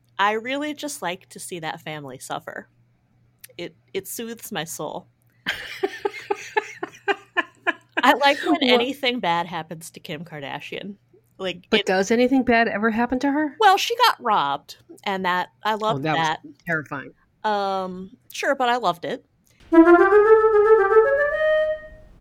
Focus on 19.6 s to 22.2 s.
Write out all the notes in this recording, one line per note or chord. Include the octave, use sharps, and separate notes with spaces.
E4
F4
G4
G#4
A4
A4
G#4
A4
G4
A4
C#5
D5
D#5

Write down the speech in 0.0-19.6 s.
I really just like to see that family suffer. It it soothes my soul. I like when Well- anything bad happens to Kim Kardashian. Like, But it- does anything bad ever happen to her? well, she got robbed, and that I loved Oh, that that. was terrifying. Um, sure, but I loved it.